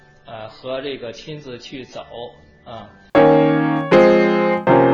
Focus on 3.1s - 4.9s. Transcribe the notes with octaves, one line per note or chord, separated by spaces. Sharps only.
D#3 A#3 C#4 C#5
F3 G#3 C4
C3 F3 A#3 C#4 C5